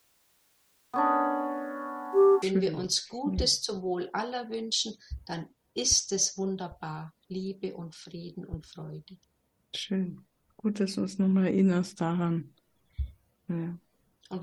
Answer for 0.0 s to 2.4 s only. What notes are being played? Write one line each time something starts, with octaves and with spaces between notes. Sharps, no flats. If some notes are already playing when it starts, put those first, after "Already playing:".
B3 C#4 D4
G4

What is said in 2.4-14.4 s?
wenn schön. wir uns Gutes zum Wohl aller wünschen, dann ist es wunderbar. Liebe und Frieden und Freude. Schön. Gut, dass du uns nochmal erinnerst daran. Ja. Und